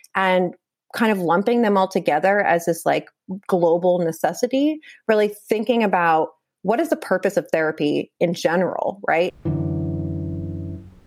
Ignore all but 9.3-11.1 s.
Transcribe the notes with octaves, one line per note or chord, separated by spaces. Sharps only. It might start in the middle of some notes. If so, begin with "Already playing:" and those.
F#2 D3 E3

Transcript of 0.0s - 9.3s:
and kind of lumping them all together as this like global necessity, really thinking about what is the purpose of therapy in general, right?